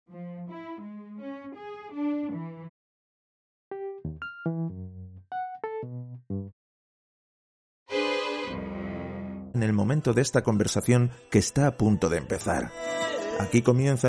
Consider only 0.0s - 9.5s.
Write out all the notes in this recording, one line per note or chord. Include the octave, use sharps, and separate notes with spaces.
F3
E4
G#3
C#4
G#4
D4
E3
G4
D#2
F6
E3
F#2
F#5
A4
B2
G2
D4 G#4 B4 C5
C2 F2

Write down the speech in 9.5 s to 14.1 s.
en el momento de esta conversación que está a punto de empezar. Aquí comienza